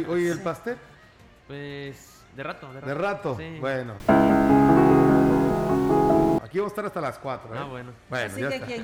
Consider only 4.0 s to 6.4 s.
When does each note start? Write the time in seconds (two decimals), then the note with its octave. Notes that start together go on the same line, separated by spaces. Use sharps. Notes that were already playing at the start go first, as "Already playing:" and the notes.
4.08 C#2 E4
4.29 C#2
4.49 C#3 G#4
4.69 E3
4.77 F#4
4.89 C#3 G#4
5.09 C#2
5.30 C#2
5.50 C#2
5.69 C#3 F#4
5.89 E3 G#4
6.10 D2 E4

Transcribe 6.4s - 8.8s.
aquí vamos a estar hasta las 4. Ah, bueno. Bueno, Así que está. quien